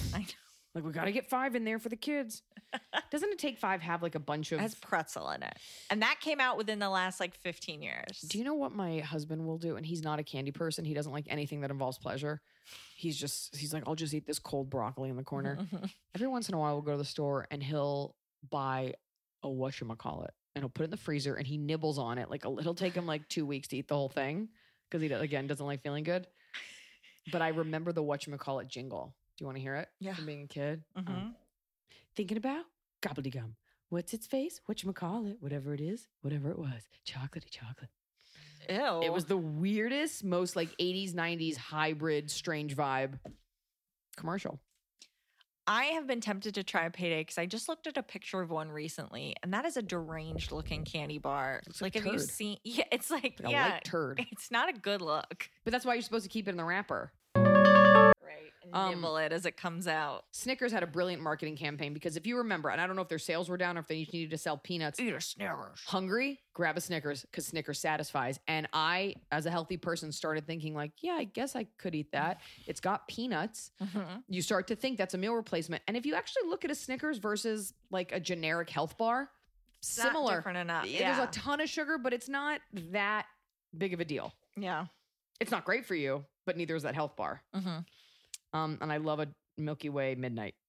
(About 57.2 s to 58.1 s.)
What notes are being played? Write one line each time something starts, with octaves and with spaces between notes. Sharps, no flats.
A#2 G3 C#5
D5
C#5
D5
C#5
D5
A4 C#5